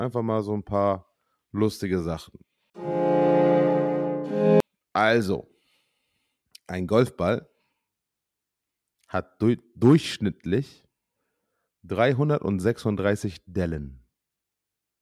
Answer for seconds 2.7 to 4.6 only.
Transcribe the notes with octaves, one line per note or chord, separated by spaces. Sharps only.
D3 F3 G#3
E3 G#3 C4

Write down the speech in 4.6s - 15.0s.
Also, ein Golfball hat du durchschnittlich 336 Dellen.